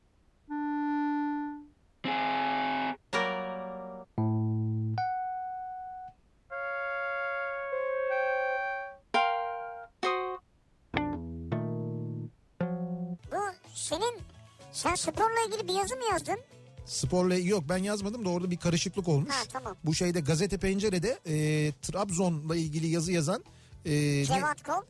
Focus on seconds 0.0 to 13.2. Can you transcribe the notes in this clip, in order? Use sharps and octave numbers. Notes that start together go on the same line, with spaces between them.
D4
C4 G#4
F#3 G3 A#3 A#4 D5
A2
F#5
C#5 F5
C5
G5
A#4 F5 G5 C6
F#4 C5 D#6
B1 F2 F3 D4
E2
A#2 D#3 A3
F3 F#3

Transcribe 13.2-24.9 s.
Bu senin sen sporla ilgili bir yazı mı yazdın? Sporla yok ben yazmadım da orada bir karışıklık olmuş. Ha, tamam. Bu şeyde gazete pencerede e, Trabzon'la ilgili yazı yazan e, Cevat Kol.